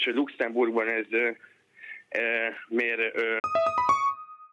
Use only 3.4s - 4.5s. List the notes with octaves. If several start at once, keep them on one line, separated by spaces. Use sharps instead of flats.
D#6
E5
D#6
B5
C#6